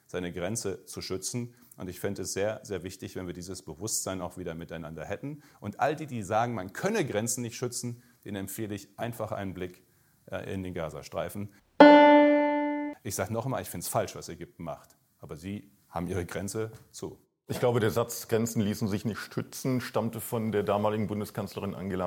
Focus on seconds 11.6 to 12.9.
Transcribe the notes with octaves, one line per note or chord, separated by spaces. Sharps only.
D4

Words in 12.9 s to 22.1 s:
Ich sage noch einmal, ich finde es falsch, was Ägypten macht. Aber sie haben ihre Grenze zu. Ich glaube, der Satz Grenzen ließen sich nicht stützen stammte von der damaligen Bundeskanzlerin Angela